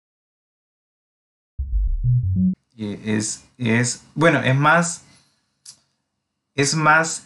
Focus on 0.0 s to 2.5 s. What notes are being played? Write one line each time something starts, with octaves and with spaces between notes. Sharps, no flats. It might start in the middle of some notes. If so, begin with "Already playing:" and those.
C#2
G1
D1
B2
F#2
F#3